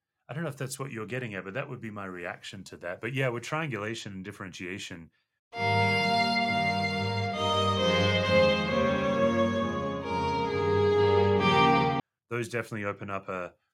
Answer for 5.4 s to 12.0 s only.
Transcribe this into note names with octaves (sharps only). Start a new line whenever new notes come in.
G#2 D#3 G3 A#3 F5
A#2 G3 A#3
G2 D#3 G3 A#3 F5
G#2 G3 A#3
G2 G3 A#3 D#5
G2 F3 G#3 C5
F2 D#3 G#3 C5
D#2 C#3 G3 A#3 C#5
G2 F3 A#3
F2 C#3 G#3
F2 C#3 G#3 A#4
G2 D#3 A#3 G#4
G2 G3 A#3
D#2 C#3 F3 A#3 G4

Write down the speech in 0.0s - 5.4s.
I don't know if that's what you're getting at, but that would be my reaction to that. But yeah, with triangulation and differentiation,